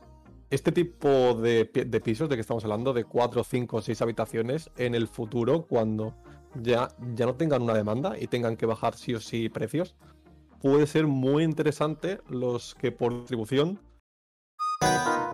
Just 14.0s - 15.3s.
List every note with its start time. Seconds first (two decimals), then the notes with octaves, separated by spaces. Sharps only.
14.59 D#6
14.82 D#3 F#3 B3 B4 G5
15.06 D#4 F4 A#4 B4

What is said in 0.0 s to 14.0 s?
este tipo de, de, pisos de que estamos hablando, de 4, 5, 6 habitaciones, en el futuro, cuando ya, ya no tengan una demanda y tengan que bajar sí o sí precios, puede ser muy interesante los que por distribución